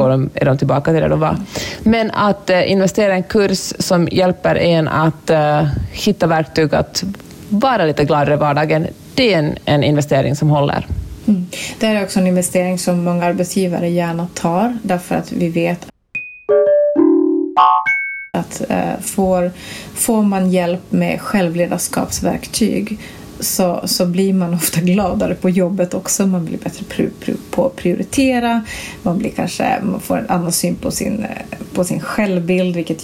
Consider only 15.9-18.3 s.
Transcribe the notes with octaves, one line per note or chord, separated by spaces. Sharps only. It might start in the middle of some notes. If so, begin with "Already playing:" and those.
D#7
G#4 D5
D5
D4 E4 F#4
F#5 A5 C6 C#6 D#6
G6 C#7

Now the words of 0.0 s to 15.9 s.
går de, är de tillbaka till där de var. Men att äh, investera i en kurs som hjälper en att äh, hitta verktyg att vara lite gladare i vardagen, det är en, en investering som håller. Mm. Det här är också en investering som många arbetsgivare gärna tar därför att vi vet